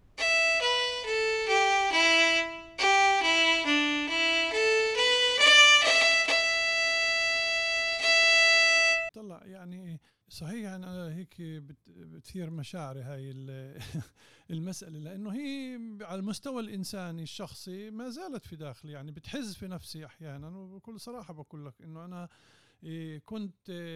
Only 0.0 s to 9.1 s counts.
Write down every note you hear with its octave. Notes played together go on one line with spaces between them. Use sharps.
E5
B4
A4
G4
E4
G4
E4
D4
E4
A4
B4
D5
E5
E5
E5